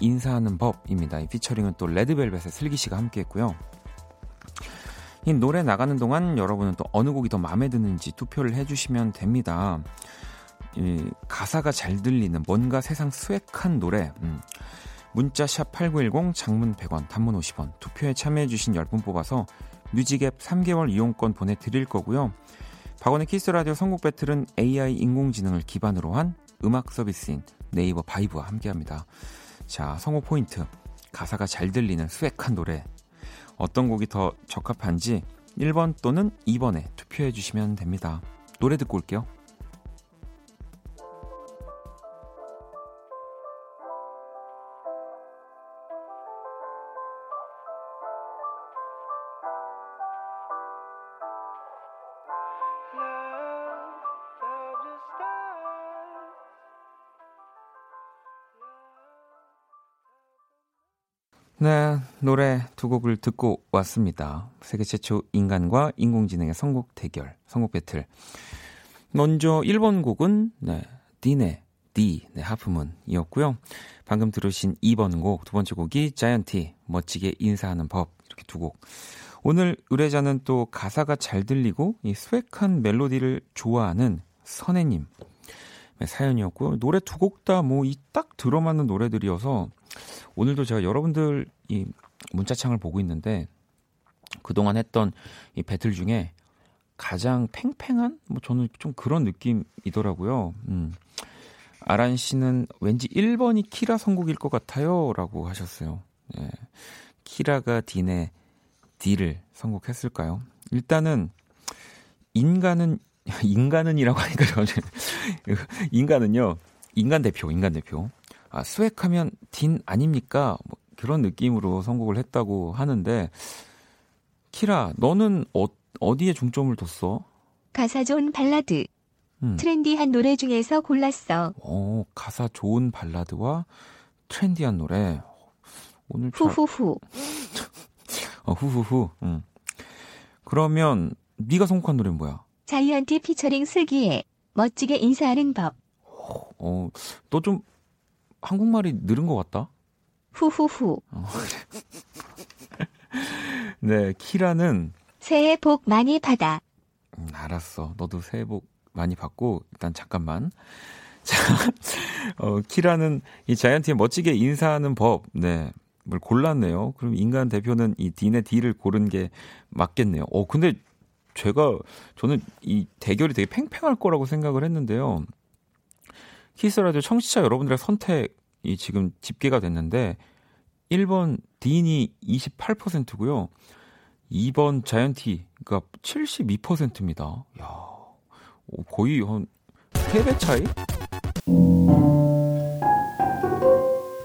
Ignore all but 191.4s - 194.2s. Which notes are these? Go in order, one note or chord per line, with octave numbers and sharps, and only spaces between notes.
F1
D3
G#5
G5
F#4
C5